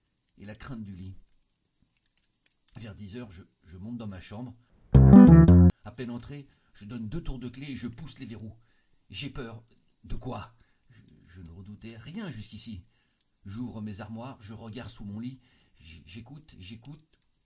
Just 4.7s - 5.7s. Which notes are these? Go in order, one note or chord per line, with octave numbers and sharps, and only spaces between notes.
C2
G3 B3
D2 E3
F2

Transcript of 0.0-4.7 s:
et la crainte du lit. Vers dix heures, je, monte dans ma chambre.